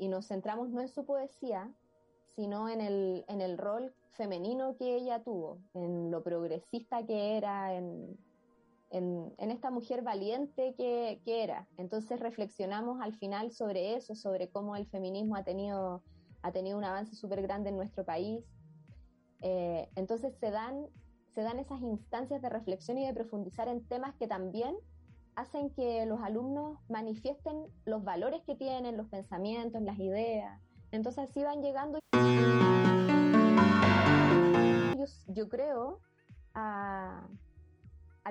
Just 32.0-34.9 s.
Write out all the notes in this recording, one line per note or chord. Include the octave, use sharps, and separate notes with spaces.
B2
A#3
F#3
F#3
D4
A3
G2
G1
D3
F3
A#2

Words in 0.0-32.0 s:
y nos centramos no en su poesía, sino en el, en el rol femenino que ella tuvo, en lo progresista que era, en, en, esta mujer valiente que, era. Entonces reflexionamos al final sobre eso, sobre cómo el feminismo ha tenido, ha tenido un avance súper grande en nuestro país. Eh, entonces se dan, se dan esas instancias de reflexión y de profundizar en temas que también hacen que los alumnos manifiesten los valores que tienen, los pensamientos, las ideas. Entonces así van llegando,